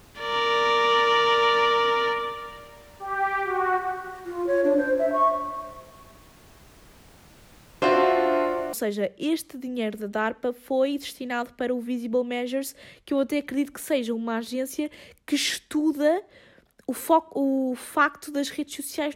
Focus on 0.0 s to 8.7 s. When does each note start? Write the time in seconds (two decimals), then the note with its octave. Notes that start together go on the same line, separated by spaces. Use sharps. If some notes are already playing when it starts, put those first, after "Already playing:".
0.21 A#4 D5
3.00 G4
3.44 F#4
4.26 F4
4.47 C#5
4.64 D4
4.77 C5
4.99 E5
5.13 C#6
7.82 D4 F4 F#4 C5 E5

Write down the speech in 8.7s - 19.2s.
seja, este dinheiro da DARPA foi destinado para o Visible Measures, que eu até acredito que seja uma agência que estuda o, foco, o facto das redes sociais